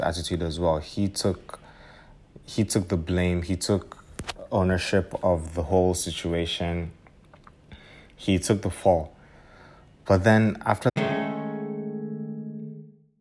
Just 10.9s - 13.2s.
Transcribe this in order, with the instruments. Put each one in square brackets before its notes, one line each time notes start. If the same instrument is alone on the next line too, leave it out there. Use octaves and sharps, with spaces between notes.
[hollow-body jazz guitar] D#3 G#3 A3 C#4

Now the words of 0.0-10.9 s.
attitude as well. He took he took the blame. He took ownership of the whole situation. He took the fall but then after